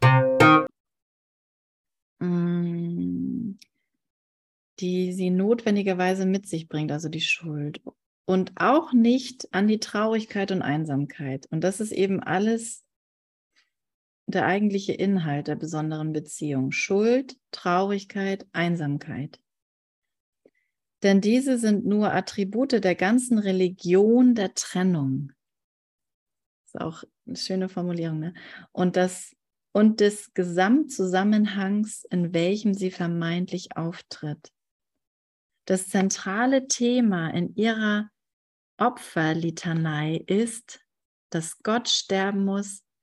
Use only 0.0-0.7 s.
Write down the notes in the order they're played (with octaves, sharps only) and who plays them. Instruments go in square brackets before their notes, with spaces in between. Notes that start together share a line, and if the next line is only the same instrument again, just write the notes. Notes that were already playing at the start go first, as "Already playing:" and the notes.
[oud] C3
D#3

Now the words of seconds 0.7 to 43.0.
Mm, die sie notwendigerweise mit sich bringt, also die Schuld. Und auch nicht an die Traurigkeit und Einsamkeit. Und das ist eben alles der eigentliche Inhalt der besonderen Beziehung. Schuld, Traurigkeit, Einsamkeit. Denn diese sind nur Attribute der ganzen Religion der Trennung. Ist auch eine schöne Formulierung. Ne? Und, das, und des Gesamtzusammenhangs, in welchem sie vermeintlich auftritt. Das zentrale Thema in ihrer Opferlitanei ist, dass Gott sterben muss,